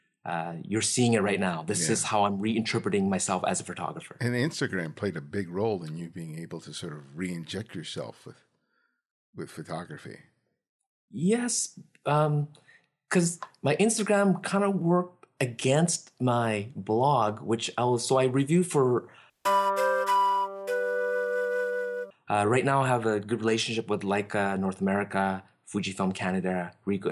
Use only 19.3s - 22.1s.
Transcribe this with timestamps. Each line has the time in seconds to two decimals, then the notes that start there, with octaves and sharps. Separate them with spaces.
19.45 G3 B5
19.77 C5
20.07 B5
20.67 B4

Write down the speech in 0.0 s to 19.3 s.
uh, you're seeing it right now. This yeah. is how I'm reinterpreting myself as a photographer. And Instagram played a big role in you being able to sort of re-inject yourself with with photography. Yes, because um, my Instagram kind of worked against my blog, which I was. So I review for.